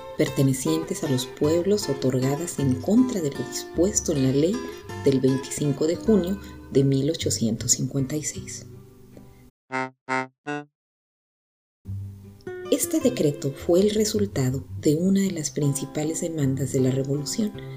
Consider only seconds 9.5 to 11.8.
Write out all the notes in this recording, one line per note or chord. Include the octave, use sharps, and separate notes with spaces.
C3
C3
D3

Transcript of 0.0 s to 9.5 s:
pertenecientes a los pueblos otorgadas en contra de lo dispuesto en la ley del 25 de junio de 1856.